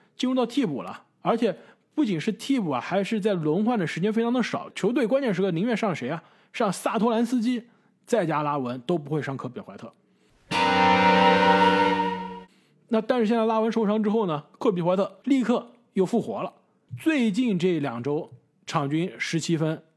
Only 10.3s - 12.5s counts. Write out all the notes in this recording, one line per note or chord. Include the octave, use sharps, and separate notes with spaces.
F#3 C4 D4 A#4 B4 A#5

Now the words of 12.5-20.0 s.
那但是现在拉文受伤之后呢，科比怀特立刻又复活了。最近这两周，场均十七分，